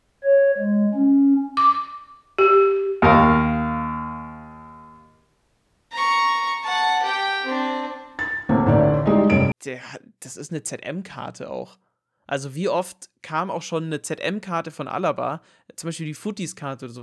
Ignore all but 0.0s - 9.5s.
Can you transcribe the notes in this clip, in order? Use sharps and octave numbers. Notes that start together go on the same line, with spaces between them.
C#5
G#3
C#4
D6
G4
D#2 A#4 F5
A#5 C#6
F#5 A5
G4 G5
C4 D4
A6
D2 A2 A#3 C4
A1 A2 D3 D#4 D5
G3 G#3 D#4 E4 D5 D#5
F1 G2 C#4 D7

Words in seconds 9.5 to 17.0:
das ist eine ZM-Karte auch. Also wie oft kam auch schon eine ZM-Karte von Alaba, zum Beispiel die Footies-Karte oder so.